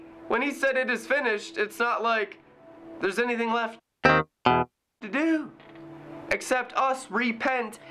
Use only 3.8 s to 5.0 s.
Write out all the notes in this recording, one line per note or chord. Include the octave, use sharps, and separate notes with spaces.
D#2 D#3 C4
E2 B2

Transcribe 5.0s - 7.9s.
to do except us repent